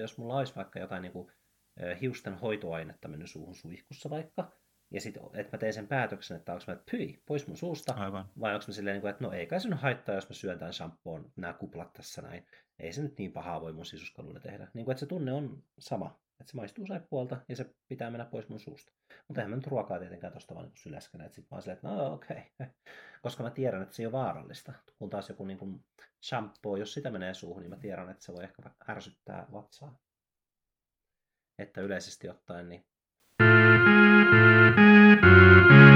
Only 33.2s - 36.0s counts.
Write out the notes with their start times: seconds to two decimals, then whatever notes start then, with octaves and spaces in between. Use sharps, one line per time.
33.40 A2 F4
33.86 G#3
34.32 A2
34.77 G#3
35.23 F#2 F4
35.70 C#3 G#3